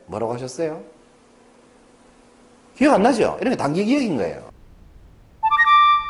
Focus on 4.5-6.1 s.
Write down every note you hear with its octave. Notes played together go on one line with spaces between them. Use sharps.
A5
D6
A#6
D6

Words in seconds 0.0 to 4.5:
뭐라고 하셨어요? 기억 안 나죠? 이런 게 단기 기억인 거예요.